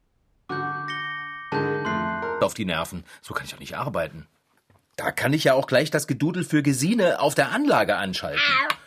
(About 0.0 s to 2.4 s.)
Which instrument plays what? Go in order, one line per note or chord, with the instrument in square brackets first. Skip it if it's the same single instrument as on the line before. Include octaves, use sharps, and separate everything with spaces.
[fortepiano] D3 F#4 [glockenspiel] D6 G6
[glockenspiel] A#6 C#7 G7
[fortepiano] D3 D#3 G#3 [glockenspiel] A5 G6
[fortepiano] F2 A3 [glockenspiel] C6 F#6 C7
[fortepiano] A#4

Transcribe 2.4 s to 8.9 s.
auf die Nerven. So kann ich doch nicht arbeiten. Da kann ich ja auch gleich das Gedudel für Gesine auf der Anlage anschalten.